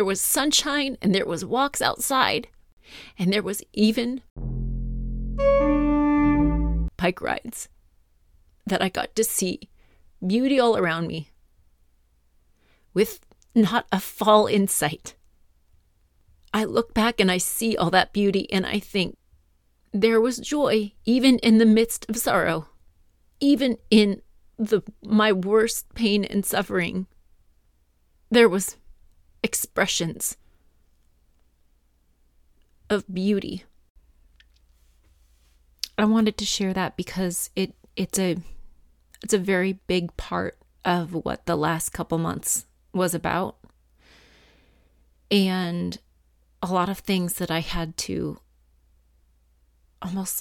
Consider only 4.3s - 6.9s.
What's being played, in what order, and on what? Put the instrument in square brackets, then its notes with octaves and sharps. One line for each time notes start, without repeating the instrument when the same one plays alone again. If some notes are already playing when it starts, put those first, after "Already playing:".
[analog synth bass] F1
[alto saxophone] C#5
D4
[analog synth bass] F1
A1